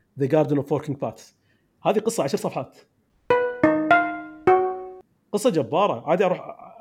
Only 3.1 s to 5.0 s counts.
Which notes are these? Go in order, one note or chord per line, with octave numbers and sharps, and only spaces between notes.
B4
D#4
F5
F#4